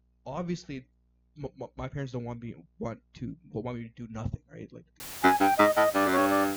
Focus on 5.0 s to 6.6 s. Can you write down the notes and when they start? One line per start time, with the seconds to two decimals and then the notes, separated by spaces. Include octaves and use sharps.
5.23 F#2 G#5
5.40 G2 G5
5.58 G#2 D#5
5.77 A2 D#5
5.94 G2 D5
6.06 F#2
6.13 G2 C#5
6.31 D5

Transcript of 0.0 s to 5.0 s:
obviously m- m- my parents don't want me want to want me to do nothing right? Like